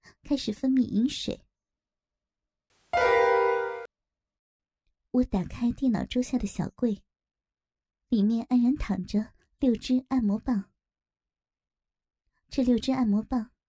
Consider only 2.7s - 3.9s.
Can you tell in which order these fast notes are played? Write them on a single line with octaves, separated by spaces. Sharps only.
F5 B4 A#4 G4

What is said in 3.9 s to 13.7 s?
我打开电脑桌下的小柜，里面安然躺着六支按摩棒。这六支按摩棒